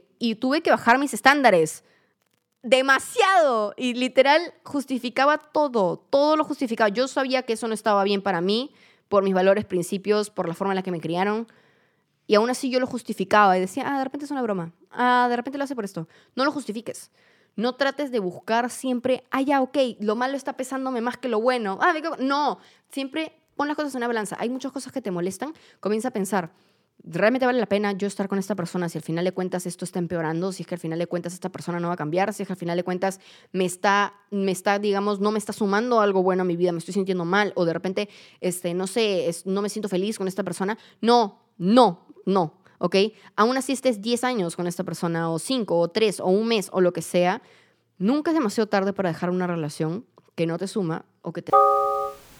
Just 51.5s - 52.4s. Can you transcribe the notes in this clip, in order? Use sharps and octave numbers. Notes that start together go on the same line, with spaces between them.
G#4 C#5 G5 D6 D#6